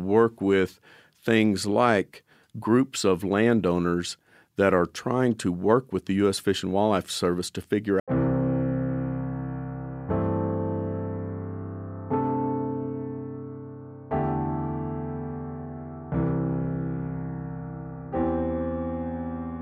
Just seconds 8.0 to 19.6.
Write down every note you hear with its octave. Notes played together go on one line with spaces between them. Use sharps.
C2 C3 E3 C4
G2 E3 A3 C4 E4
C3 A3 D4 A4
E2 D3 A3 E4 G4
C2 C3 E3
E2 E3 C4 G4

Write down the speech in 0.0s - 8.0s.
work with things like groups of landowners that are trying to work with the U.S. Fish and Wildlife Service to figure